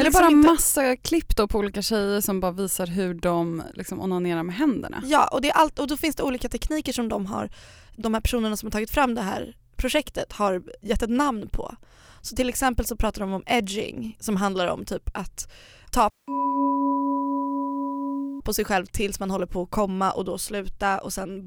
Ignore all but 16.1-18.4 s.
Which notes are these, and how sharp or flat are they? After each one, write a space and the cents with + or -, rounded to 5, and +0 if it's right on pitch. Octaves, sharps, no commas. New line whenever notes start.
C#4 +0 C#5 +25 B5 +0